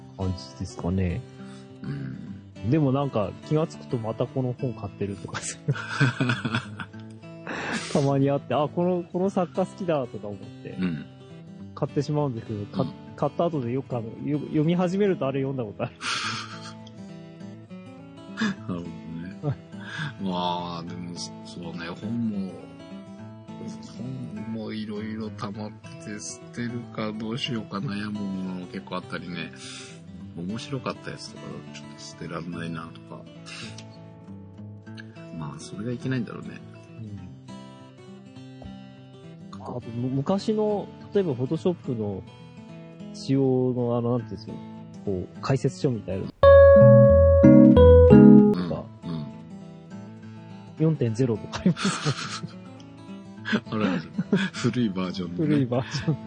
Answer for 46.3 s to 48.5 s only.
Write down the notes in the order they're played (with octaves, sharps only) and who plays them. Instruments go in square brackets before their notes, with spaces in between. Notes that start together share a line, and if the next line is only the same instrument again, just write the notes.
[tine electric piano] E2 C#5
G#3
B2
E2
C#3 G#3 B3 D#4
E2 B4
C#3 G#3 B3 D#4 G#4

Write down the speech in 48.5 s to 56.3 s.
のとか、うん。4.0とかあります。あるある。古いバージョンの、ね。古いバージョン。